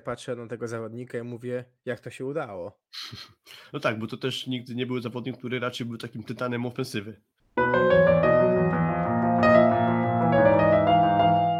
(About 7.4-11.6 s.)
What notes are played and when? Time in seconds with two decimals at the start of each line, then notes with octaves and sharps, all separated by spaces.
7.57 B2 B4
7.74 F#3 C5
7.90 E2 C#5
8.07 E2 D5
8.23 B2 D#5
8.40 F#3
8.56 E2
8.73 E2
8.89 F3
9.05 A#2
9.22 F3
9.38 A#2 D#5
9.55 F3 E5
9.71 A#2
9.88 F3
10.04 A#2
10.21 E3
10.32 C#5
10.38 G#2
10.45 D5
10.54 E3
10.59 D#5
10.70 G#2 E5
10.87 E3 F5
11.03 G#2
11.19 E3 F5